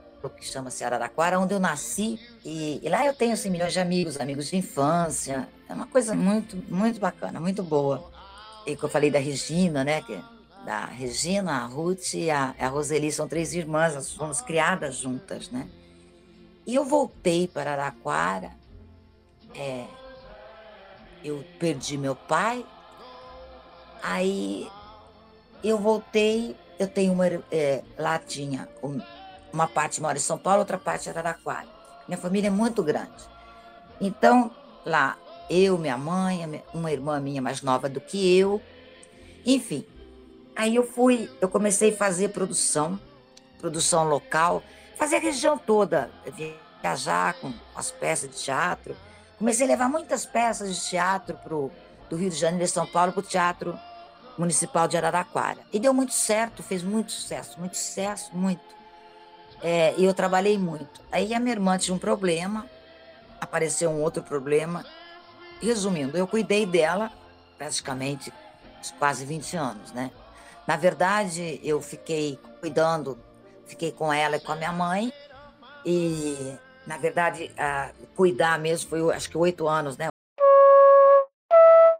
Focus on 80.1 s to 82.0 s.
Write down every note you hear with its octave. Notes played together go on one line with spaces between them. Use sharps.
C#5
E5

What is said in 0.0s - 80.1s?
que chama-se Araraquara, onde eu nasci. E, e, lá eu tenho assim, milhões de amigos, amigos de infância. É uma coisa muito, muito bacana, muito boa. E que eu falei da Regina, né? Que, da Regina, a Ruth e a, a Roseli são três irmãs, nós fomos criadas juntas, né? E eu voltei para Araraquara. É, eu perdi meu pai. Aí eu voltei, eu tenho uma. É, lá tinha um, uma parte mora em São Paulo, outra parte em Araraquara. Minha família é muito grande. Então, lá, eu, minha mãe, uma irmã minha mais nova do que eu, enfim. Aí eu fui, eu comecei a fazer produção, produção local, fazer a região toda, viajar com as peças de teatro. Comecei a levar muitas peças de teatro pro, do Rio de Janeiro e São Paulo para o Teatro Municipal de Araraquara. E deu muito certo, fez muito sucesso, muito sucesso, muito. É, e eu trabalhei muito. Aí a minha irmã tinha um problema, apareceu um outro problema. Resumindo, eu cuidei dela praticamente quase 20 anos, né? Na verdade, eu fiquei cuidando, fiquei com ela e com a minha mãe. E, na verdade, a, cuidar mesmo foi, acho que oito anos, né?